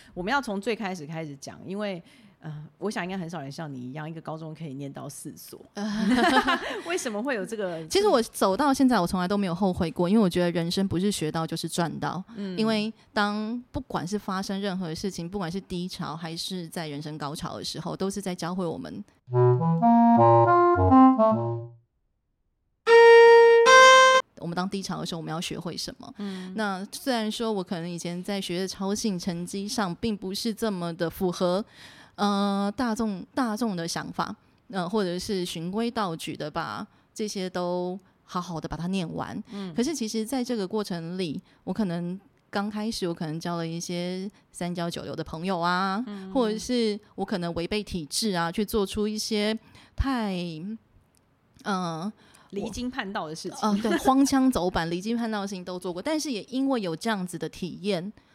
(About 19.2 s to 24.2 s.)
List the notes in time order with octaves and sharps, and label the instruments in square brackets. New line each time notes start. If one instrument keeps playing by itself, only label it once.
[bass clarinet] B2
E3
A#3
A#2
F4
F#2
C4
A3
A#2
[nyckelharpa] A#4
C5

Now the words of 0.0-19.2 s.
我们要从最开始开始讲，因为呃，我想应该很少人像你一样，一个高中可以念到四所。为什么会有这个？其实我走到现在，我从来都没有后悔过，因为我觉得人生不是学到就是赚到。嗯，因为当不管是发生任何事情，不管是低潮还是在人生高潮的时候，都是在教会我们。